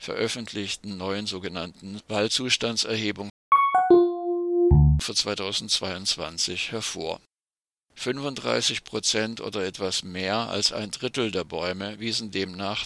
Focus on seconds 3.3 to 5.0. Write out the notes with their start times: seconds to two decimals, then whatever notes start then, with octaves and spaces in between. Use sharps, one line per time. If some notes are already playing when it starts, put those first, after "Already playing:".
3.52 C#6
3.75 F#5
3.90 F4
4.71 D2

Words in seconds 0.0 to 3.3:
veröffentlichten neuen sogenannten Waldzustandserhebung